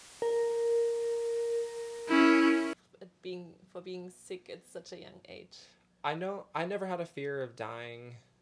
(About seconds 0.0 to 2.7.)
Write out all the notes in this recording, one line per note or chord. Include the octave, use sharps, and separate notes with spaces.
A#4
C#4 E4